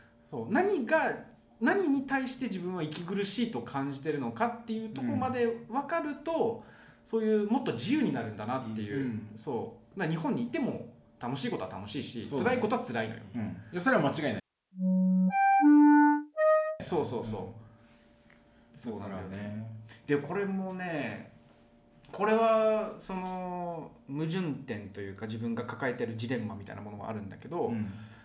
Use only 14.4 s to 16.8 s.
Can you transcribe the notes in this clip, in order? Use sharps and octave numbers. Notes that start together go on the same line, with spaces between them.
F#3
G5
D4
D#5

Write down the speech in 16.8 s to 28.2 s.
そうそうそう、そうだからね。でこれもねこれはその矛盾点というか自分が抱えてるジレンマみたいなものがあるんだけど、うん